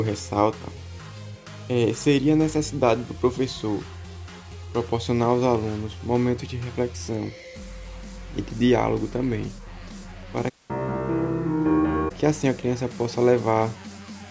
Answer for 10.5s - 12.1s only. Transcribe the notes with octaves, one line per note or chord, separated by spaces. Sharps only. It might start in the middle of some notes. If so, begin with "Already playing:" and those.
C2
C2
E3
E3
D#3
D#2
D#2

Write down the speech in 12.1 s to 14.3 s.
que assim a criança possa levar